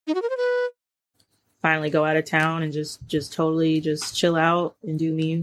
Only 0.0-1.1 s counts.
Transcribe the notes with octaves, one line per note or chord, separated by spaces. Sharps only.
D#4
F#4
A#4
C5
B4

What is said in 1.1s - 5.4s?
finally go out of town and just just totally just chill out and do me